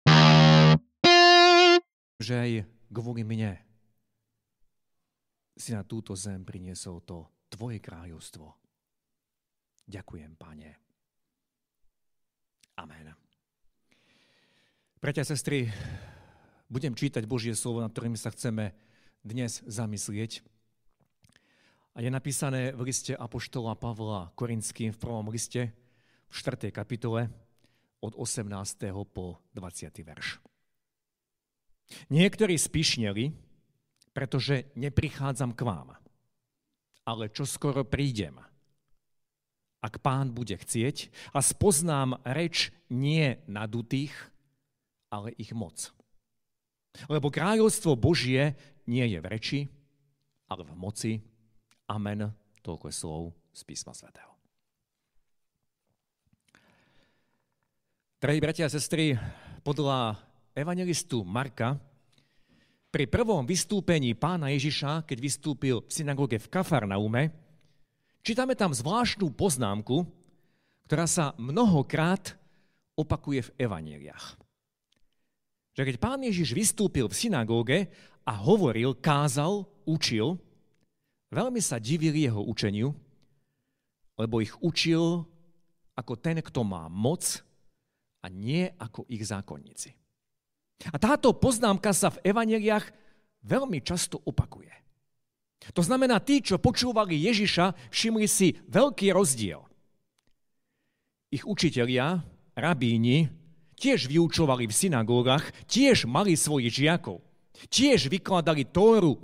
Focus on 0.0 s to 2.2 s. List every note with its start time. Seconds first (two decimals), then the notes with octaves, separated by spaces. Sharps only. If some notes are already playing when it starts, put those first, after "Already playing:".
0.07 D#2
1.05 F4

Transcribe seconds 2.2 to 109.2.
že aj kvôli mne si na túto zem priniesol to Tvoje kráľovstvo. Ďakujem, Pane. Amen. Bratia sestry, budem čítať Božie slovo, nad ktorým sa chceme dnes zamyslieť. A je napísané v liste Apoštola Pavla Korinským v prvom liste v 4. kapitole od 18. po 20. verš. Niektorí spišneli, pretože neprichádzam k vám, ale čo skoro prídem. Ak pán bude chcieť a spoznám reč nie nadutých, ale ich moc. Lebo kráľovstvo Božie nie je v reči, ale v moci. Amen. Toľko je slov z písma svätého. Drahí bratia a sestry, podľa evangelistu Marka pri prvom vystúpení pána Ježiša, keď vystúpil v synagóge v Kafarnaume, čítame tam zvláštnu poznámku, ktorá sa mnohokrát opakuje v evaneliách. Že keď pán Ježiš vystúpil v synagóge a hovoril, kázal, učil, veľmi sa divili jeho učeniu, lebo ich učil ako ten, kto má moc a nie ako ich zákonníci. A táto poznámka sa v evaneliách veľmi často opakuje. To znamená, tí, čo počúvali Ježiša, všimli si veľký rozdiel. Ich učitelia, rabíni, tiež vyučovali v synagógach, tiež mali svojich žiakov, tiež vykladali Tóru,